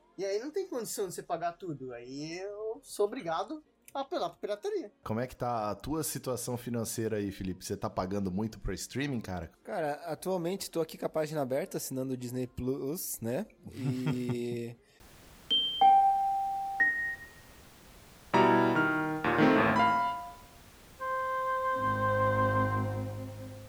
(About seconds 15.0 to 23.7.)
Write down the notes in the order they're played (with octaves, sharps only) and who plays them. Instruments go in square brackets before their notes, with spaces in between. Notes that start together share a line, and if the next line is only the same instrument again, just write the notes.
[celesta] G7
G5
A#6
[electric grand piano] B2 G3 E4 A#5
D#3 F6
D#2 A#2
D#3 A3 C4
A1 D#2 A2
F5 B5
[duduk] C5
[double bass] G#1 C4